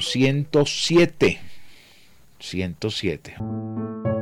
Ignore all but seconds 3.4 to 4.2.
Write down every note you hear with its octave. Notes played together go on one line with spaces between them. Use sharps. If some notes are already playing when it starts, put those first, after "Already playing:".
Already playing: A2
A3
A3
A2 C#5